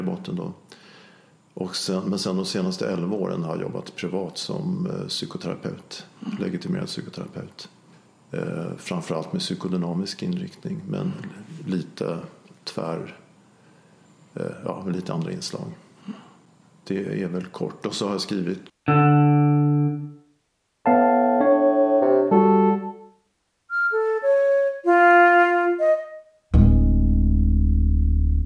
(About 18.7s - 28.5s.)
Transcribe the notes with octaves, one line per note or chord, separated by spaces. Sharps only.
D3
A2 B3 F5 A5
D4 C#5
C3
G3 F#4 A4
F6
A4
C#5
F4
D#5
D1 G#3